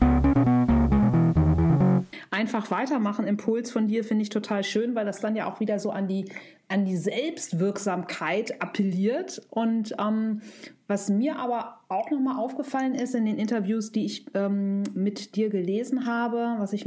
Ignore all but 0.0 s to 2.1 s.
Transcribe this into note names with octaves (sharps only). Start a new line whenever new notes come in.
C#2 B3
C#4
B2 C#4
B3
C#2 A#3
G#3
B2
E3
E2 D#3
E3
C#3
F#3